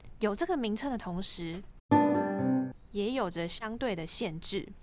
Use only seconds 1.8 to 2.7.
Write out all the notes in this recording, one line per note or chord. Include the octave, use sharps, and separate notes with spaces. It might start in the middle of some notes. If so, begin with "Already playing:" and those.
G3 B3 D4
G3
C3